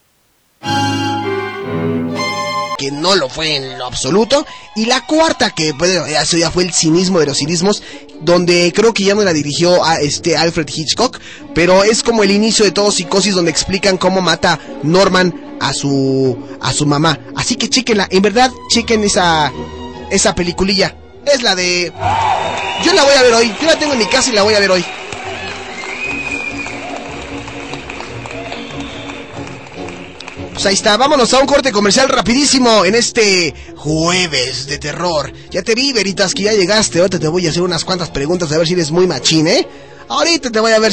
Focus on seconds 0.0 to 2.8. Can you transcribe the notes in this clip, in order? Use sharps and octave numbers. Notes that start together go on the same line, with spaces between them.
G#1 C#4 E4 G#5 F6 G6
F#4 G4 C6
G#1 E2 C3 E3
D5 G#5 C6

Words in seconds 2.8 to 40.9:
que no lo fue en lo absoluto, y la cuarta que bueno, eso ya fue el cinismo de los cinismos, donde creo que ya no la dirigió a este Alfred Hitchcock, pero es como el inicio de todo psicosis donde explican cómo mata Norman a su a su mamá. Así que chequenla, en verdad chequen esa esa peliculilla. Es la de Yo la voy a ver hoy, yo la tengo en mi casa y la voy a ver hoy. Pues ahí está, vámonos a un corte comercial rapidísimo en este jueves de terror. Ya te vi, Veritas, que ya llegaste. Ahorita te voy a hacer unas cuantas preguntas a ver si eres muy machín, ¿eh? Ahorita te voy a ver